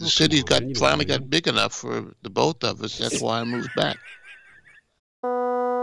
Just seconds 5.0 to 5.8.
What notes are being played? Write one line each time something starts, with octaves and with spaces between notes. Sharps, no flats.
B3